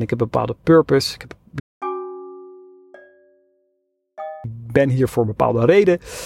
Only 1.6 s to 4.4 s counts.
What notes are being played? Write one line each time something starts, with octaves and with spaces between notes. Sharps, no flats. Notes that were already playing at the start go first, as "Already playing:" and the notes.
C#4 F#4 G#5 D6
D5
D#5 G5 D#6